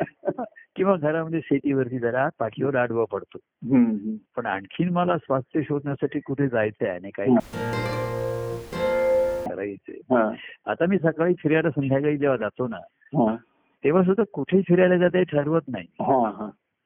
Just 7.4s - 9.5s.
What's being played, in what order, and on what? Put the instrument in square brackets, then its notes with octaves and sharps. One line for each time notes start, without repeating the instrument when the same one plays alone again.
[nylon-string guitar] A#2 F3 A#3
C5
D5
C5
F2 F3 A#3 C5